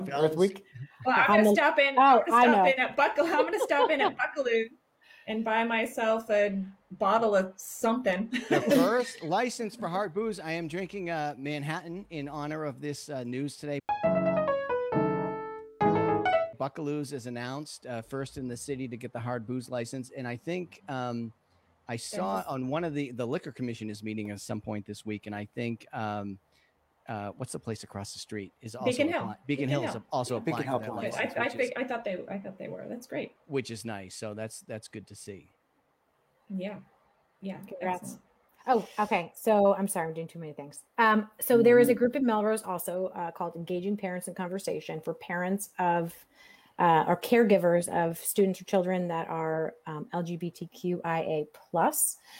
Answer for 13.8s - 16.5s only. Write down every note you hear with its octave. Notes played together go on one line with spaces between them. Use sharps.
G#5
F#1 F#2 E3 E5
E5
E5
D#5
C#5
B4
F#1 F#2 D#3 A4
A1 G#2 E3 G#4
A4
G#4
F#5
E5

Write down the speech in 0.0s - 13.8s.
and Earth Week? Well, I'm I'm gonna a- stop in. Oh, I'm gonna I stop know. in at Buckle. I'm gonna stop in at Buckaloo and buy myself a bottle of something. The first license for hard booze. I am drinking uh, Manhattan in honor of this uh, news today.